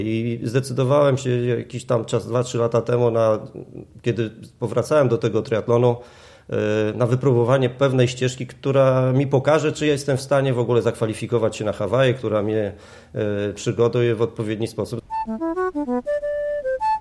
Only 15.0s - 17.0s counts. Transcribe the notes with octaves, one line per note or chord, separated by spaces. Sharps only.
A5
A3
E4
F#4
D4
B3
D5
D5
C5
A5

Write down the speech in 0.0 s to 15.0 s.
I zdecydowałem się jakiś tam czas, 2-3 lata temu, na, kiedy powracałem do tego triatlonu, na wypróbowanie pewnej ścieżki, która mi pokaże, czy jestem w stanie w ogóle zakwalifikować się na Hawaje, która mnie przygotuje w odpowiedni sposób.